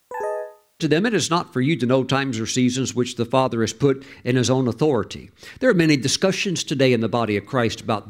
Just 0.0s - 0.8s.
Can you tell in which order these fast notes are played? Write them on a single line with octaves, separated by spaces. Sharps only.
B4 A5 G#5 G#4 D#5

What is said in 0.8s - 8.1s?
to them, It is not for you to know times or seasons which the Father has put in His own authority. There are many discussions today in the body of Christ about